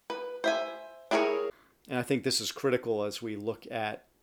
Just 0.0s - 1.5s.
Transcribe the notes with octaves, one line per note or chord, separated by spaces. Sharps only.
B4
C5 E5 G#5
D4 E4 G#4 A#4 C#5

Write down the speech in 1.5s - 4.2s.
And I think this is critical as we look at